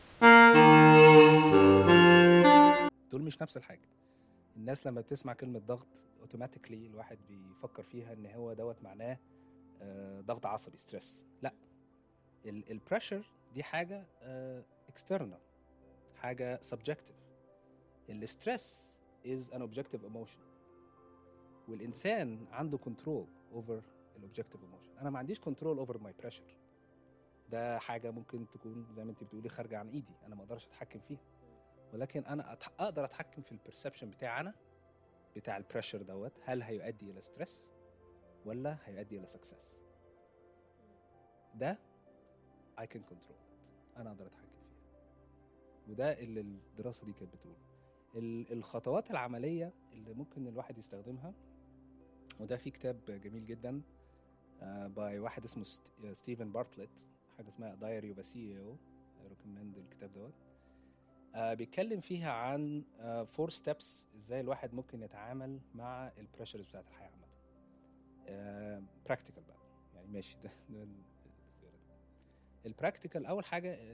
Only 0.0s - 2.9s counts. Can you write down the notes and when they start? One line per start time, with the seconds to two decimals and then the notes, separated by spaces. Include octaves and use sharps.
0.22 A#3
0.55 D#3
1.51 G2
1.87 F3
2.43 D4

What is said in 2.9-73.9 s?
دول مش نفس الحاجة. الناس لما بتسمع كلمة ضغط automatically الواحد بيفكر فيها إن هو دوت معناه آه، ضغط عصبي stress لا. ال pressure دي حاجة external حاجة subjective ال stress is an objective emotion. والإنسان عنده control over ال objective emotion أنا ما عنديش control over my pressure ده حاجة ممكن تكون زي ما أنت بتقولي خارجة عن إيدي. أنا ما أقدرش أتحكم فيها. ولكن أنا. أقدر أتحكم في ال perception بتاعي أنا بتاع ال pressure دوت هل هيؤدي إلى stress ولا هيؤدي إلى success ده I can control it. أنا أقدر أتحكم فيها وده اللي الدراسة دي كانت بتقوله. ال- الخطوات العملية اللي ممكن الواحد يستخدمها وده في كتاب جميل جدا by واحد اسمه ست- ستيفن بارتليت حاجة اسمها Diary of a CEO recommend الكتاب دوت. آه بيتكلم فيها عن four uh, steps إزاي الواحد ممكن يتعامل مع ال pressures بتاعت الحياة عامة. practical بقى. يعني ماشي ده, ده ال practical أول حاجة